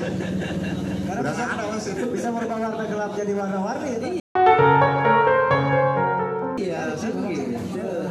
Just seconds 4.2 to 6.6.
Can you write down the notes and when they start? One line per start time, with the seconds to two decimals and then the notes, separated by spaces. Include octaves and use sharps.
4.35 F#4
4.46 A4
4.59 C#3 A#4
4.82 C#5
5.04 A3 A#4
5.27 C5
5.51 C#3 C#5
5.73 C5
5.96 F#3 A#4
6.19 A4
6.42 C4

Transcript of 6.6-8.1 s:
iya, kan gitu.